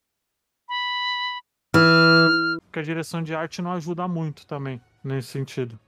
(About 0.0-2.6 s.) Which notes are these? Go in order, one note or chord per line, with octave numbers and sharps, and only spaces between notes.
B5
E3 F6